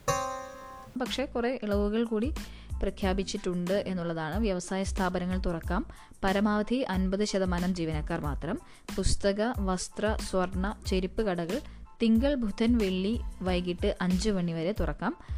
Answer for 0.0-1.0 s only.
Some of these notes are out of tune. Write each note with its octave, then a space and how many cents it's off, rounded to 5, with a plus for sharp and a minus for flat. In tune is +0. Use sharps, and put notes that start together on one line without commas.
C4 +0 C#5 +0 D#6 +0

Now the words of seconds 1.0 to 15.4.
പക്ഷേ കുറേ ഇളവുകൾ കൂടി പ്രഖ്യാപിച്ചിട്ടുണ്ട് എന്നുള്ളതാണ് വ്യവസായ സ്ഥാപനങ്ങൾ തുറക്കാം. പരമാവധി അൻപത് ശതമാനം ജീവനക്കാർ മാത്രം. പുസ്തക വസ്ത്ര സ്വർണ ചെരുപ്പ് കടകൾ തിങ്കൾ ബുധൻ വെള്ളി വൈകിട്ട് അഞ്ച് മണി വരെ തുറക്കാം.